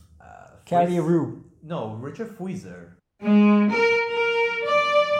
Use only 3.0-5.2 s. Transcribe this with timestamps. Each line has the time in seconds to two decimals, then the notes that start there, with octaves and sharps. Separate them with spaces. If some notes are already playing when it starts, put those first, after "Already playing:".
3.23 G#3
3.70 A#4
4.09 A#4
4.64 D5